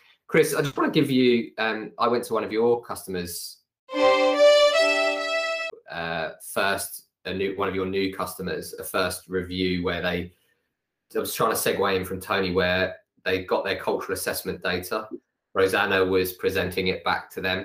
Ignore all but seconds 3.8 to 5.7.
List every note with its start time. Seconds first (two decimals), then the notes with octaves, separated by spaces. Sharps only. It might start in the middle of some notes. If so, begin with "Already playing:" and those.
3.93 D4 G4 C5
4.35 D5
4.77 D4 G4 E5
5.19 E5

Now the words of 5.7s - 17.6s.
uh, first a new one of your new customers a first review where they I was trying to segue in from Tony where they got their cultural assessment data. Rosanna was presenting it back to them.